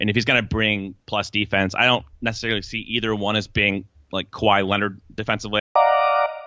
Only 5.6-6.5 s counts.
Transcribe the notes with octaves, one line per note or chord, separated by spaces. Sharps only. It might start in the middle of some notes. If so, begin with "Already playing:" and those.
D5 D#5 F5 F#5 A#5 D6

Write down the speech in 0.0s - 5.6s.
And if he's going to bring plus defense, I don't necessarily see either one as being like Kawhi Leonard defensively.